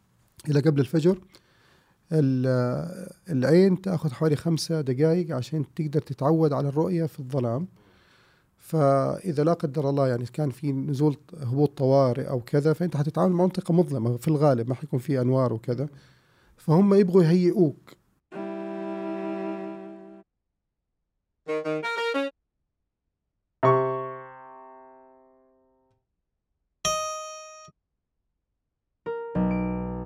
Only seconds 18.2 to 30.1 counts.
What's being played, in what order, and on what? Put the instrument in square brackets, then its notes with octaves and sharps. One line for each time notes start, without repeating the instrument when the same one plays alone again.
[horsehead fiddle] G3 E4
[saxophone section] D#3
D#3
A#4
A#4
C#4
[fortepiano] C3 C#6
[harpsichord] D#5
[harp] A#4
B1
D7